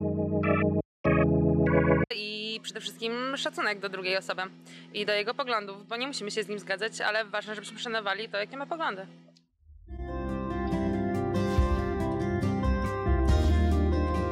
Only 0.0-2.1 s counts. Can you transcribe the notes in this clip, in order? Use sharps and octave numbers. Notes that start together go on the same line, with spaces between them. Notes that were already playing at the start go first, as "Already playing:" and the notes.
Already playing: F#2 D#3 G#3
D5 E5
E2 C#3 E3 G#3 C#5 D#5
B4 C#5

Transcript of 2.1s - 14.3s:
i przede wszystkim szacunek do drugiej osoby i do jego poglądów, bo nie musimy się z nim zgadzać, ale ważne, żebyśmy szanowali to, jakie ma poglądy.